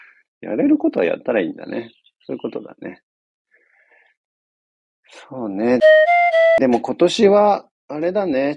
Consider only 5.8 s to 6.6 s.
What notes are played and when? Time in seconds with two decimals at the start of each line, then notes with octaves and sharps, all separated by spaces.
5.81 D#5
6.06 F5
6.32 E5